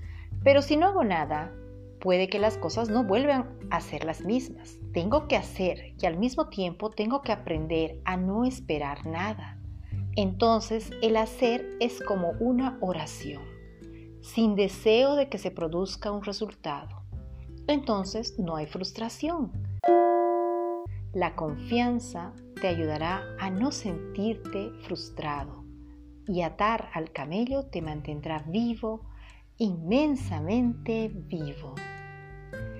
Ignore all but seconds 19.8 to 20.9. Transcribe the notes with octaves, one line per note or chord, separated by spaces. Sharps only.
F4 D5 F5